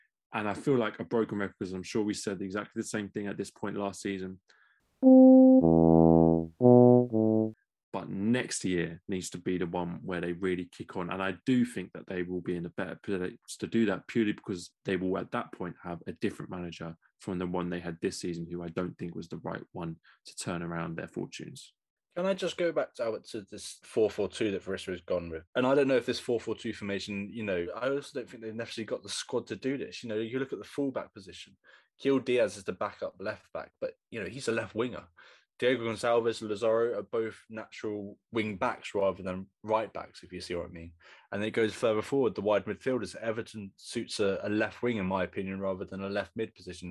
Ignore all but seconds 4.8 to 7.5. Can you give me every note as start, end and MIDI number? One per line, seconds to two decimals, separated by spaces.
5.03 5.57 60
5.62 6.43 40
6.62 7.02 47
7.13 7.45 45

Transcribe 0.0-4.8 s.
And I feel like a broken record because I'm sure we said exactly the same thing at this point last season.